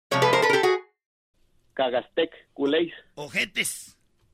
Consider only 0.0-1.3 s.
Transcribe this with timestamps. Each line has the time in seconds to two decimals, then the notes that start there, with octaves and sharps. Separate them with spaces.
0.11 C3 F3 G#3 C#5
0.22 A4 B4
0.33 A#4 C5
0.42 A4 B4
0.50 A#4
0.53 G4 A4
0.63 F#4 G#4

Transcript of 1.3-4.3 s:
cagastec, culéis. Ojetes.